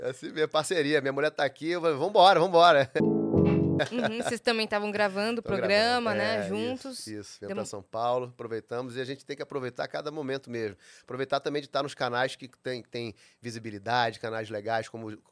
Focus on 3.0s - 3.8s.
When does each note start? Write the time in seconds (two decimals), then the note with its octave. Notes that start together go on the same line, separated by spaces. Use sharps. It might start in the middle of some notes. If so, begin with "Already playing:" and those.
Already playing: A1 A2 E3 G#3 A3
3.33 F#1 F#2 E3 G#3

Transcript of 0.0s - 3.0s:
É assim mesmo, parceria. Minha mulher tá aqui, eu falei, vambora, vambora.